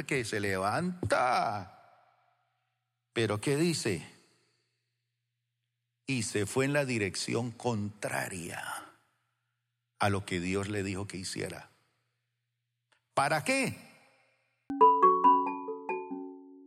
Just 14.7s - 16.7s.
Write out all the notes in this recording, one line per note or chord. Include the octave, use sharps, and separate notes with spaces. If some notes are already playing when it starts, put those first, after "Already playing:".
Already playing: C#4
A4 B5
F#4 C#6
C#4 B5
C#4 A5
A4
F#4 A5
C#4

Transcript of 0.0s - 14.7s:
que se levanta. Pero ¿qué dice? Y se fue en la dirección contraria a lo que Dios le dijo que hiciera. ¿Para qué?